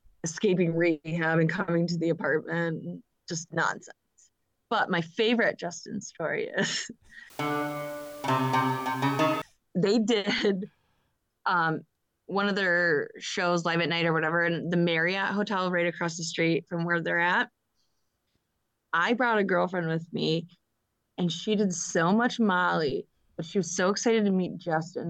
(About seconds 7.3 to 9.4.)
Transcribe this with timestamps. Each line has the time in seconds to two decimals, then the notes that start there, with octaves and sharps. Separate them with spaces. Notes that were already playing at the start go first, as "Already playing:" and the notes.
7.39 D3
8.24 C#3
8.28 C3
8.53 C3
8.86 C3
9.02 C#3
9.19 D#3